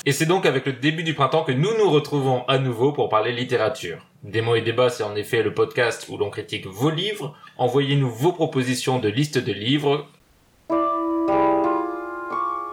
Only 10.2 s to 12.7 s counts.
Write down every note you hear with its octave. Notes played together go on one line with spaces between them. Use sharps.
E4 D5
G3 G#4
F4
C#6 D6